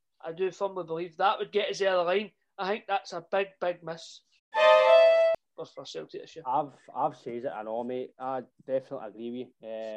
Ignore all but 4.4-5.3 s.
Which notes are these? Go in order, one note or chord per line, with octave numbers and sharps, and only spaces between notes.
C5 D5 D#5 A5
E5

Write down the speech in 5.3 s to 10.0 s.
for, for Celtic this year. I've I've said it, I know, mate. I definitely agree with you.